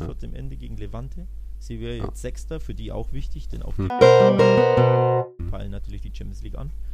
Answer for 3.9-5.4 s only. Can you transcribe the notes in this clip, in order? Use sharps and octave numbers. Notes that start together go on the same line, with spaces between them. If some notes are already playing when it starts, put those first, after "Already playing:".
Already playing: B3
B2 A#4 C5
G3
B2 A#4 C5
B3
B2